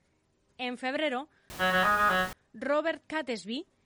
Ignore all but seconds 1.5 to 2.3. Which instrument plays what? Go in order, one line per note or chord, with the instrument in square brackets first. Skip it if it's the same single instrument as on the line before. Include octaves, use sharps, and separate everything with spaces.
[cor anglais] F#3
F#3
G#3
G#3
F#3